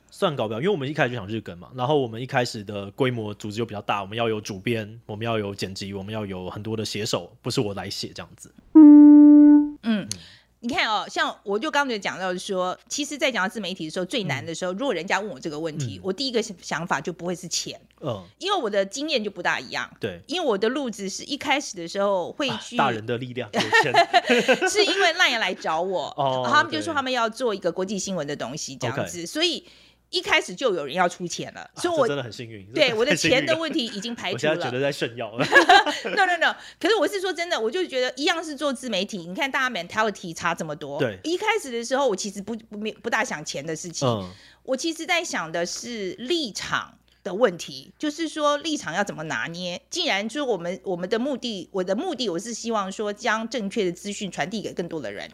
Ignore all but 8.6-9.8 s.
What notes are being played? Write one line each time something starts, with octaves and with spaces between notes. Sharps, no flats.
D#4
D4